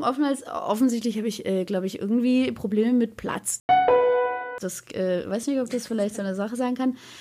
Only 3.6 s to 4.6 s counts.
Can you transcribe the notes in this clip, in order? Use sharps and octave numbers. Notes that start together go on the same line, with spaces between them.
F#5
B4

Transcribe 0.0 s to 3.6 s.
Oftmals, offensichtlich habe ich, äh, glaube ich, irgendwie Probleme mit Platz.